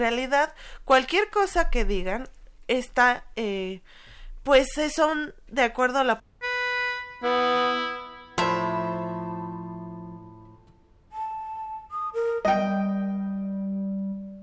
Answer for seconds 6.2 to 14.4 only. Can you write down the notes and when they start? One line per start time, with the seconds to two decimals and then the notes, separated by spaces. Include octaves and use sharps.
6.43 B4
7.24 B3 E4
8.38 A2 F3 C5 E5 A5 B5 C6
11.12 A5
11.91 D#6
12.14 A#4
12.45 G3 D#5 G5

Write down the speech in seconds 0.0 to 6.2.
realidad, cualquier cosa que digan está, eh, pues son de acuerdo a la